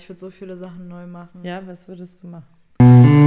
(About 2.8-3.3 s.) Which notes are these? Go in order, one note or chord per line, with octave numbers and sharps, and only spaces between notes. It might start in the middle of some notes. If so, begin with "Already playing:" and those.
Already playing: B2
D3